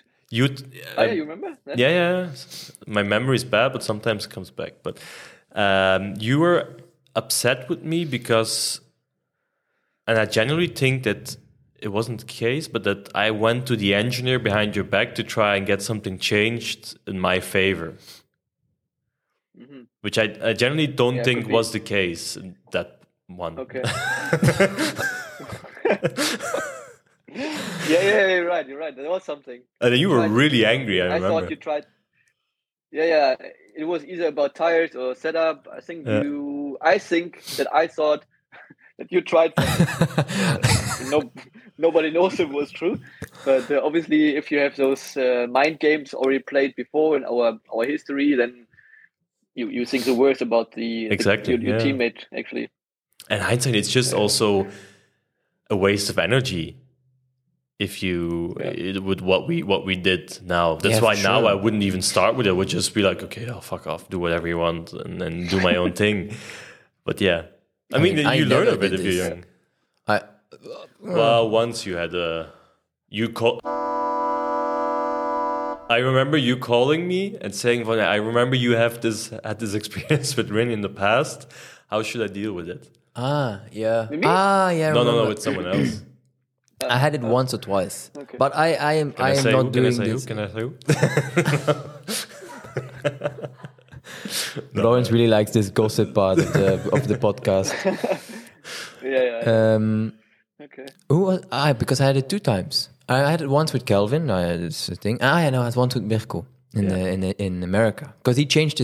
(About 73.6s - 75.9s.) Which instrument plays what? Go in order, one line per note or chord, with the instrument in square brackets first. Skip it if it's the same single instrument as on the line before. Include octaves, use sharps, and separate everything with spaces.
[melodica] B3 D4 E4